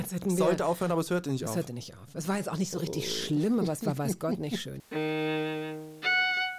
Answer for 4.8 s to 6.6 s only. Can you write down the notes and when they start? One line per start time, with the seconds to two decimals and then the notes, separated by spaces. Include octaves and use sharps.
4.92 D#3
6.02 F#5